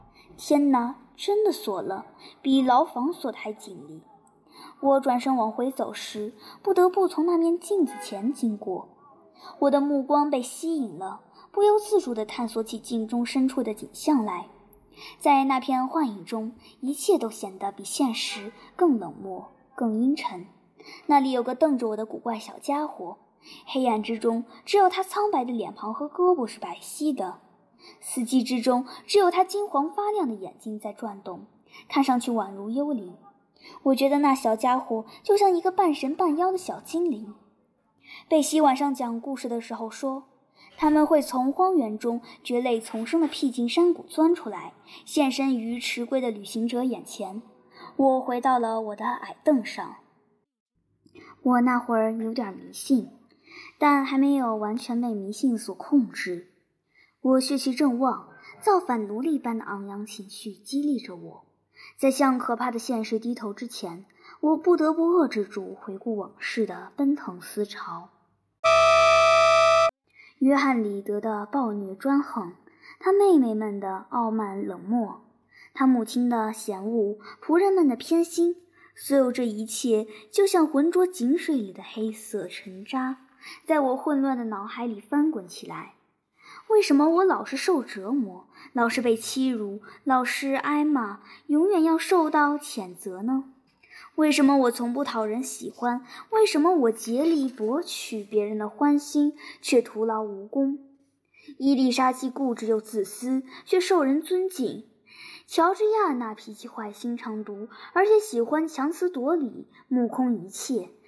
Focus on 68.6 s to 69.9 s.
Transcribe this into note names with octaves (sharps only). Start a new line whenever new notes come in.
E5 D6 D#6